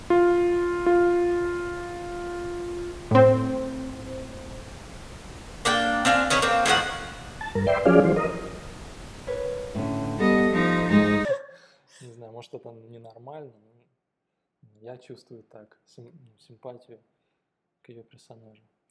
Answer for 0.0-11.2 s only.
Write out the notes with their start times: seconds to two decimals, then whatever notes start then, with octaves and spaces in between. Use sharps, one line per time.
0.10 F4
0.86 F4
3.11 A2 C4
5.65 A#3 D4 G5
6.05 C4 D4 F5 G#5
6.30 D#3 C#4 B4 C#5
6.42 A#3 C4
6.66 A2 D#3 F3 F#5
7.41 A5
7.55 G2 A#4
7.67 B4 D5 E5 G5 C6
7.86 F3 F#3 C#4 G#4 D5 F5
8.04 E3 F#3 C5
8.16 A#4 D#5
9.27 A#4 B4 C#5
9.75 A2 D3 C#4
10.18 G3 B3 A4 D#5
10.51 F3 D#4
10.89 G#2 G#3 D#4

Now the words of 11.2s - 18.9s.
Не знаю, может это ненормально, но я чувствую так, ну, симпатию к ее персонажу.